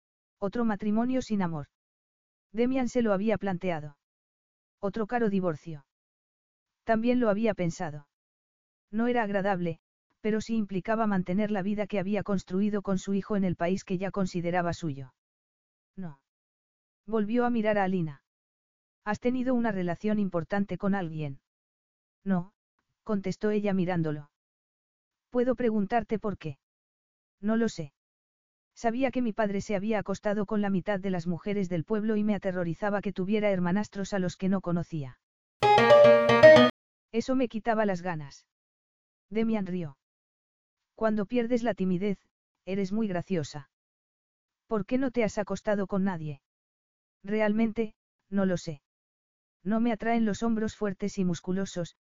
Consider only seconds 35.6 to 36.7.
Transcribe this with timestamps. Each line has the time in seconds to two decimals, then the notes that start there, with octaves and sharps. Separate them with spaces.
35.63 G#4
35.78 A#3
35.90 D5
36.04 A#3
36.29 A#3
36.43 D#4
36.56 B3